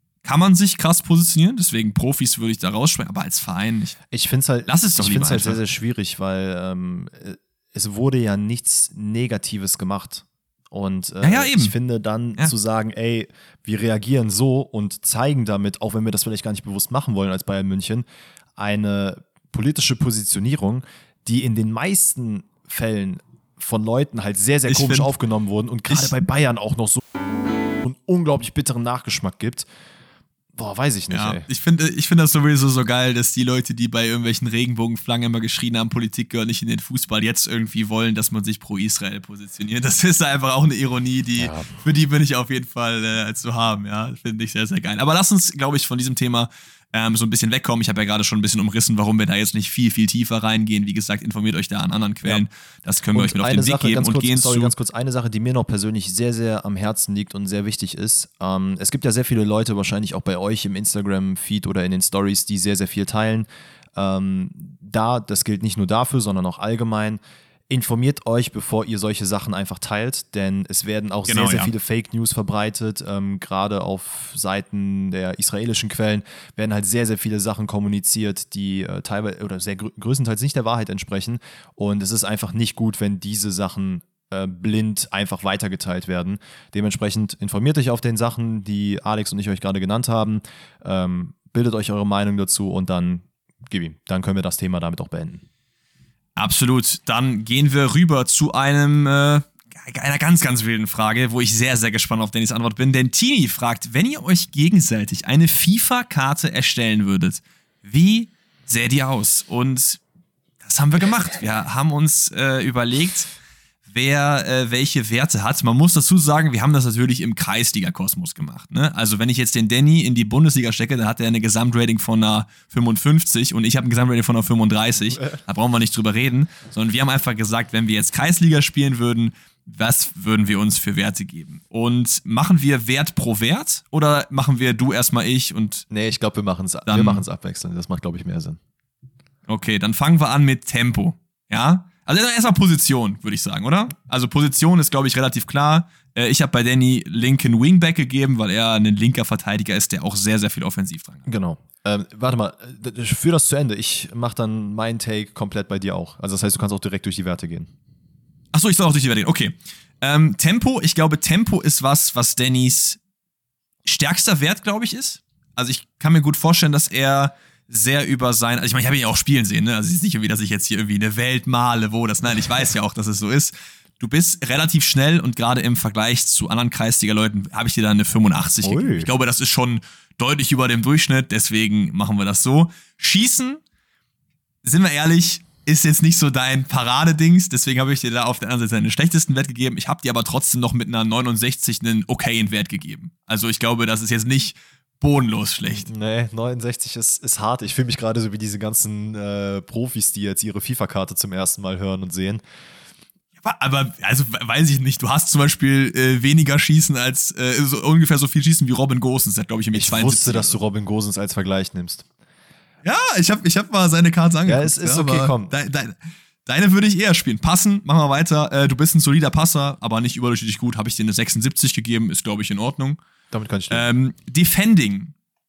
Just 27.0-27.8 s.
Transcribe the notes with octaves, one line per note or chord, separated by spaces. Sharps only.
G2 C#4
A3
B3
D3 A3 E4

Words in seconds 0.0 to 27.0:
kann man sich krass positionieren, deswegen Profis würde ich da rausspringen, aber als Verein nicht. Ich finde es halt, Lass es doch ich finde es halt sehr, sehr schwierig, weil ähm, es wurde ja nichts Negatives gemacht. Und äh, ja, ja, ich finde dann ja. zu sagen, ey, wir reagieren so und zeigen damit, auch wenn wir das vielleicht gar nicht bewusst machen wollen als Bayern München, eine politische Positionierung, die in den meisten Fällen von Leuten halt sehr, sehr komisch aufgenommen wurden und gerade bei Bayern auch noch so